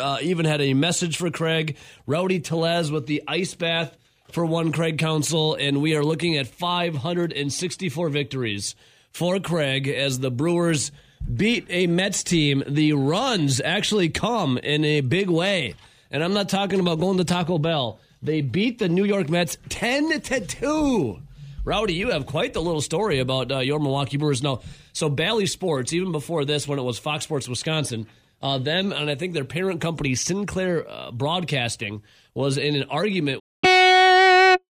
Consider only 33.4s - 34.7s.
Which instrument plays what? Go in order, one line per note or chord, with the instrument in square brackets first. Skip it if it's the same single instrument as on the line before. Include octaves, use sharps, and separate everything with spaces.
[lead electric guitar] F#4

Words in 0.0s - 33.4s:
uh, even had a message for Craig. Rowdy Tellez with the ice bath for one Craig Counsell, and we are looking at 564 victories for Craig as the Brewers beat a Mets team. The runs actually come in a big way, and I'm not talking about going to Taco Bell. They beat the New York Mets 10 to 2. Rowdy, you have quite the little story about uh, your Milwaukee Brewers. No, so Bally Sports, even before this, when it was Fox Sports Wisconsin, uh, them and I think their parent company Sinclair uh, Broadcasting was in an argument